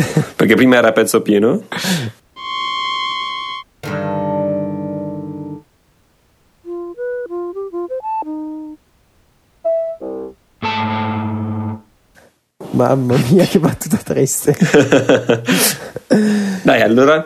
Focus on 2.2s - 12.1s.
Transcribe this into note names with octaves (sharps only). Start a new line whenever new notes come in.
C6 C#6
G2 D3 D#3
F4
B4
F4
G4
F4
C5
A5
D#4
E5
C2
G#2 A3 A4 A5